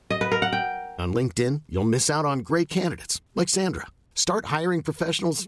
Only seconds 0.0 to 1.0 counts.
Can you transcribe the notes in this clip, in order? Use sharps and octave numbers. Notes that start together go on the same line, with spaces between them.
D#5
B4
A#4
F#5
G5